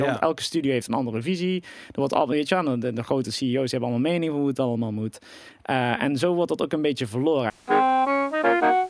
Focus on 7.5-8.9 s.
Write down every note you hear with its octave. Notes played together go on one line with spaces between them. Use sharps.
D#3 G#3 C4
C#4
D#4
A#3 C#4 F4
A#3 D#4 F#4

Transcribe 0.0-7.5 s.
Ja. Want elke studio heeft een andere visie. Er wordt al, weet je, de, de grote CEO's hebben allemaal mening hoe het allemaal moet. Eh, en zo wordt dat ook een beetje verloren.